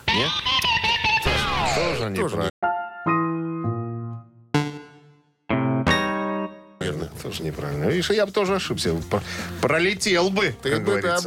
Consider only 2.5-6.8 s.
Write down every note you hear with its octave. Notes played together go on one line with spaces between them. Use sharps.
F5 A5 F6
E3 C6 D#6 A#6 D#7
A#2
D3
A2 C3
E2 G3 D#4 C#5 A#6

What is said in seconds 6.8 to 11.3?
неверно. Тоже неправильно. Видишь, я бы тоже ошибся. Про- Пролетел бы, Ты как бы да говорится.